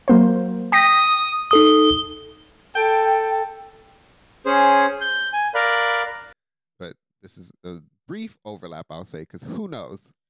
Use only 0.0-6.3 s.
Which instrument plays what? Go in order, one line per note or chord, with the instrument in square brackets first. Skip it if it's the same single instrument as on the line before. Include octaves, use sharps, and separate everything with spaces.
[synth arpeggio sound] F#3 A#3 C5
[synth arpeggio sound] G5 A#6 B6 [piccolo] D#6
[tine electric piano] D#4 A4 D#6 [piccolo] G7
[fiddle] A4 [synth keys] G5
[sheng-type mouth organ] C#4 G#4 C5
G6
G#5
A#4 D5 F5 B5 F#6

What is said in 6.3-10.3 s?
but this is a brief overlap, I'll say, because who knows?